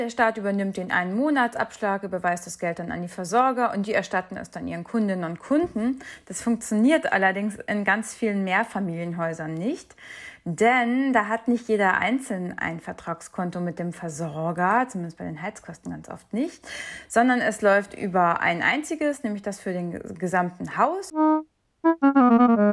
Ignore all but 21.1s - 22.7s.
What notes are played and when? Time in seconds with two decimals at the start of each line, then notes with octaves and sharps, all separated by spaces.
21.14 D#4
21.85 E4
22.03 C#4
22.16 C#4
22.20 B3
22.30 A#3
22.39 B3
22.48 A#3
22.57 G#3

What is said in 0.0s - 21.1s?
Der Staat übernimmt den einen Monatsabschlag, überweist das Geld dann an die Versorger und die erstatten es dann ihren Kundinnen und Kunden. Das funktioniert allerdings in ganz vielen Mehrfamilienhäusern nicht. Denn da hat nicht jeder einzeln ein Vertragskonto mit dem Versorger, zumindest bei den Heizkosten ganz oft nicht, sondern es läuft über ein einziges, nämlich das für den gesamten Haus.